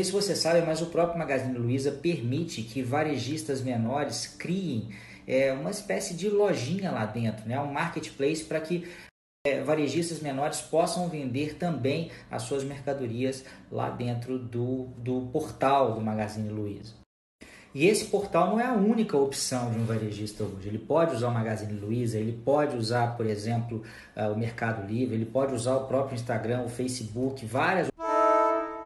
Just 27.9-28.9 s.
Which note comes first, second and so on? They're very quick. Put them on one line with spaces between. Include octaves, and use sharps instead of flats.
E4 A4 D#4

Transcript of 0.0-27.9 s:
se você sabe, mas o próprio Magazine Luiza permite que varejistas menores criem é, uma espécie de lojinha lá dentro, né? um marketplace para que varejistas menores possam vender também as suas mercadorias lá dentro do, do portal do Magazine Luiza. E esse portal não é a única opção de um varejista hoje. Ele pode usar o Magazine Luiza, ele pode usar, por exemplo, uh, o Mercado Livre, ele pode usar o próprio Instagram, o Facebook, várias